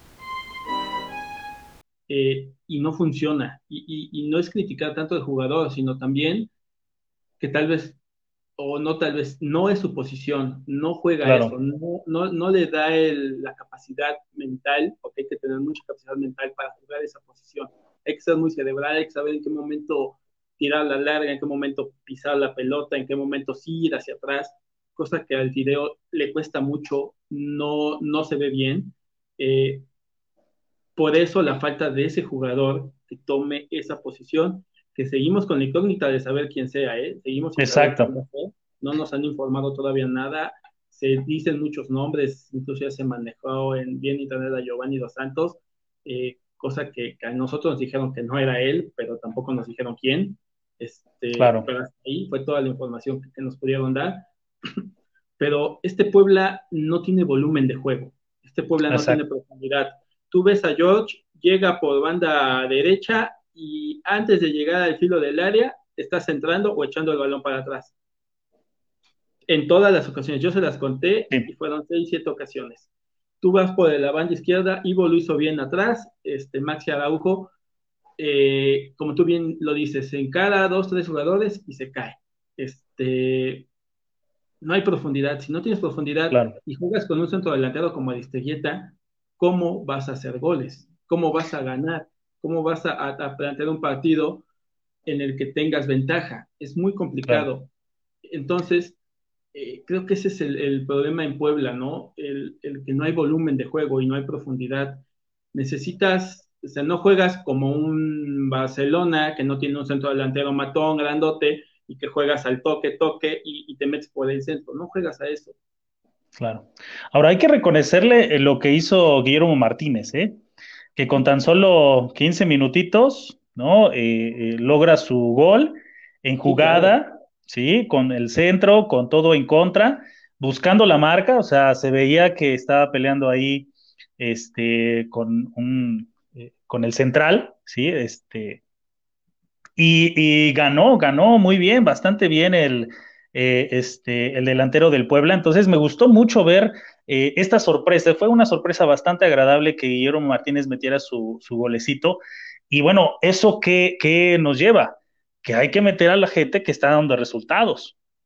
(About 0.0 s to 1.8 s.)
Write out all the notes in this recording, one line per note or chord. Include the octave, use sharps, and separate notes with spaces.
C6
D#3 G3 C4 B5
G#5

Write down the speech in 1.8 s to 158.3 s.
eh, y no funciona. Y, no es criticar tanto al jugador, sino también que tal vez o no tal vez, no es su posición, no juega eso, no, no, no, le da la capacidad mental, porque hay que tener mucha capacidad mental para jugar esa posición. Hay que ser muy cerebral, hay que saber en qué momento tirar la larga, en qué momento pisar la pelota, en qué momento sí ir hacia atrás, cosa que al video le cuesta mucho, no, no se ve bien. Eh, por eso la falta de ese jugador que tome esa posición que seguimos con la incógnita de saber quién sea, ¿eh? Seguimos Exacto. no nos han informado todavía nada, se dicen muchos nombres, incluso ya se manejó en bien internet a Giovanni Dos Santos, eh, cosa que, a nosotros nos dijeron que no era él, pero tampoco nos dijeron quién. Este, claro. Pero hasta ahí fue toda la información que, nos pudieron dar. Pero este Puebla no tiene volumen de juego. Este Puebla no tiene profundidad. Tú ves a George, llega por banda derecha y antes de llegar al filo del área, estás entrando o echando el balón para atrás. En todas las ocasiones, yo se las conté y fueron seis, siete ocasiones. Tú vas por la banda izquierda, Ivo lo hizo bien atrás, este, Maxi Araujo, eh, como tú bien lo dices, se encara a dos, tres jugadores y se cae. Este, no hay profundidad. Si no tienes profundidad y juegas con un centro delantero como Aristeguieta, ¿cómo vas a hacer goles? ¿Cómo vas a ganar? ¿Cómo vas a, plantear un partido en el que tengas ventaja? Es muy complicado. Entonces, eh, creo que ese es el, problema en Puebla, ¿no? El, que no hay volumen de juego y no hay profundidad. Necesitas, o sea, no juegas como un Barcelona que no tiene un centro delantero matón, grandote, y que juegas al toque, toque y, y te metes por el centro. No juegas a eso. Claro. Ahora hay que reconocerle lo que hizo Guillermo Martínez, ¿eh? que con tan solo 15 minutitos, ¿no? Eh, eh, logra su gol en jugada, ¿sí? Con el centro, con todo en contra, buscando la marca, o sea, se veía que estaba peleando ahí, este, con un, eh, con el central, ¿sí? Este, y, ganó, ganó muy bien, bastante bien el, este, el delantero del Puebla. Entonces me gustó mucho ver eh, esta sorpresa, fue una sorpresa bastante agradable que Guillermo Martínez metiera su, golecito. Y bueno, ¿eso qué, nos lleva? Que hay que meter a la gente que está dando resultados.